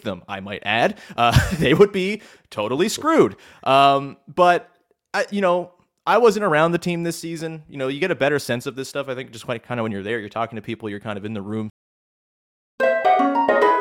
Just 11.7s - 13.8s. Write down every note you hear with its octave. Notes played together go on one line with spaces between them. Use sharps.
C5 E5
G4 D#5 E5 F#5
C#4
A#5
F4 G#4 C#5 D#5
E4 G#4 B4 B5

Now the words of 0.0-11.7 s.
them. I might add, uh, they would be totally screwed. Um, but I, you know, I wasn't around the team this season. You know, you get a better sense of this stuff. I think just quite kind of when you're there, you're talking to people, you're kind of in the room,